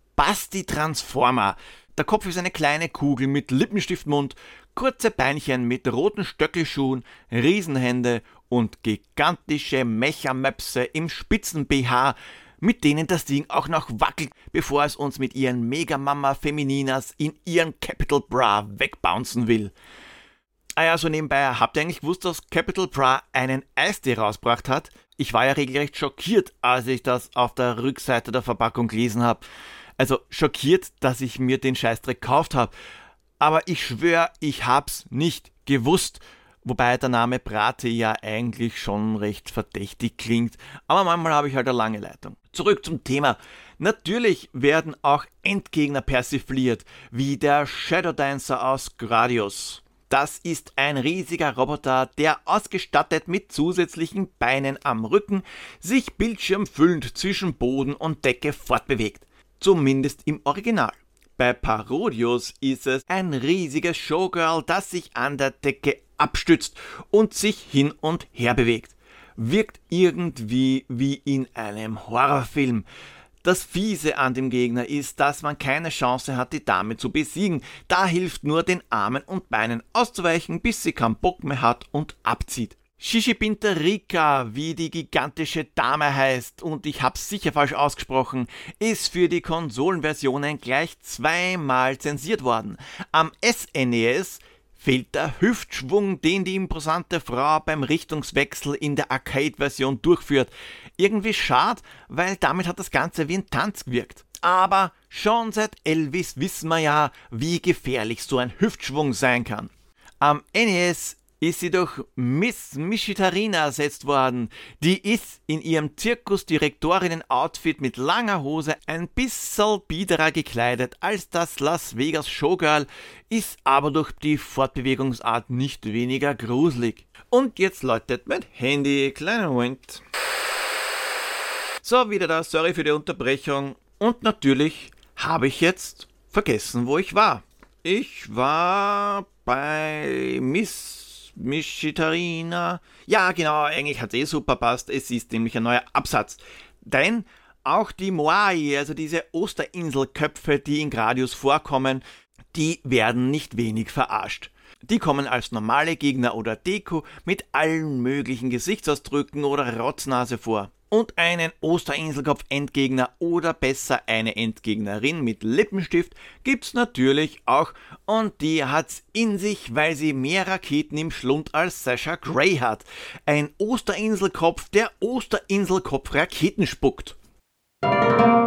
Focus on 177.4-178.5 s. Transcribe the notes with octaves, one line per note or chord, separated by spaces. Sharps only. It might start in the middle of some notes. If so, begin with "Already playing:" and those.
C3 G3 F5
D5
A#4
C4
A#3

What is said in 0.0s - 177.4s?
Basti-Transformer. Der Kopf ist eine kleine Kugel mit Lippenstiftmund, kurze Beinchen mit roten Stöckelschuhen, Riesenhände und gigantische Mechamöpse im spitzen BH, mit denen das Ding auch noch wackelt, bevor es uns mit ihren Megamama Femininas in ihren Capital Bra wegbouncen will. Ah ja, so nebenbei, habt ihr eigentlich gewusst, dass Capital Bra einen Eistee rausgebracht hat? Ich war ja regelrecht schockiert, als ich das auf der Rückseite der Verpackung gelesen habe. Also schockiert, dass ich mir den Scheißdreck gekauft habe. Aber ich schwöre, ich hab's nicht gewusst. Wobei der Name Brate ja eigentlich schon recht verdächtig klingt. Aber manchmal habe ich halt eine lange Leitung. Zurück zum Thema. Natürlich werden auch Endgegner persifliert, wie der Shadow Dancer aus Gradius. Das ist ein riesiger Roboter, der ausgestattet mit zusätzlichen Beinen am Rücken sich bildschirmfüllend zwischen Boden und Decke fortbewegt. Zumindest im Original. Bei Parodius ist es ein riesiges Showgirl, das sich an der Decke abstützt und sich hin und her bewegt. Wirkt irgendwie wie in einem Horrorfilm. Das Fiese an dem Gegner ist, dass man keine Chance hat, die Dame zu besiegen. Da hilft nur den Armen und Beinen auszuweichen, bis sie keinen Bock mehr hat und abzieht. Shishipinterika, wie die gigantische Dame heißt, und ich hab's sicher falsch ausgesprochen, ist für die Konsolenversionen gleich zweimal zensiert worden. Am SNES fehlt der Hüftschwung, den die imposante Frau beim Richtungswechsel in der Arcade-Version durchführt. Irgendwie schad, weil damit hat das Ganze wie ein Tanz gewirkt. Aber schon seit Elvis wissen wir ja, wie gefährlich so ein Hüftschwung sein kann. Am NES ist sie durch Miss Mischitarina ersetzt worden. Die ist in ihrem Zirkusdirektorinnen-Outfit mit langer Hose ein bisschen biederer gekleidet als das Las Vegas Showgirl, ist aber durch die Fortbewegungsart nicht weniger gruselig. Und jetzt läutet mein Handy. Kleiner Moment. So, wieder da. Sorry für die Unterbrechung. Und natürlich habe ich jetzt vergessen, wo ich war. Ich war bei Miss Mischitarina. Ja, genau, eigentlich hat es eh super passt. Es ist nämlich ein neuer Absatz. Denn auch die Moai, also diese Osterinselköpfe, die in Gradius vorkommen, die werden nicht wenig verarscht. Die kommen als normale Gegner oder Deko mit allen möglichen Gesichtsausdrücken oder Rotznase vor und einen Osterinselkopf-Endgegner oder besser eine Endgegnerin mit Lippenstift gibt's natürlich auch und die hat's in sich, weil sie mehr Raketen im Schlund als Sasha Gray hat. Ein Osterinselkopf, der Osterinselkopf Raketen spuckt.